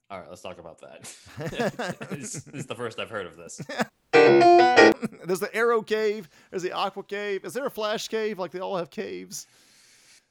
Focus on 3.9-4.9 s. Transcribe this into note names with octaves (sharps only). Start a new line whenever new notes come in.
D3 D#3 G4
C#2
F4
B3
D2 A2 G4 G#4 A#4 D#5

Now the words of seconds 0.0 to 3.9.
All right, let's talk about that. is the first I've heard of this.